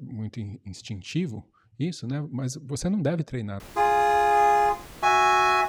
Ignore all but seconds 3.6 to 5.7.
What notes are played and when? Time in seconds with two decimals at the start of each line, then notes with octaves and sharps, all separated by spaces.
3.76 F4 G#4
5.03 F#4 E5 G#5